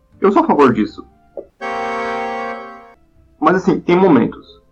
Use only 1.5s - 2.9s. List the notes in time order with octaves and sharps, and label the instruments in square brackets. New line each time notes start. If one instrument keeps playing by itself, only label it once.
[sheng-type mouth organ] A#3 C4 G4 C#5 C#6 G6